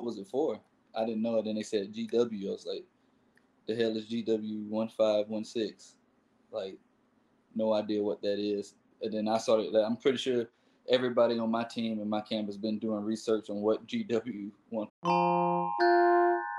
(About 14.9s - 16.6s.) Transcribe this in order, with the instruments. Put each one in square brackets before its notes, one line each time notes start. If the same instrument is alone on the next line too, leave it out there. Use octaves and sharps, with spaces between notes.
[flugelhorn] F3 [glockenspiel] G#5 A#5 C6
[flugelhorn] F4 [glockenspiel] F#6 G6 A6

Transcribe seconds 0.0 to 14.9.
was it for?" I didn't know. And then they said GW. I was like, "The hell is GW one five one six? Like no idea what that is. And then I started. I'm pretty sure everybody on my team and my camp has been doing research on what GW one